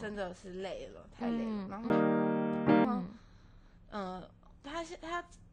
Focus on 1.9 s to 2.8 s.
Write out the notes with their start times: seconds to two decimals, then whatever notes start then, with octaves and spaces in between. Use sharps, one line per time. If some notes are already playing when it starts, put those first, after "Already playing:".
Already playing: D#3 G3 A#3 D#4
2.67 D#3 G3 A#3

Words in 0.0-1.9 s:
真的是累了，太累了，嗯然后。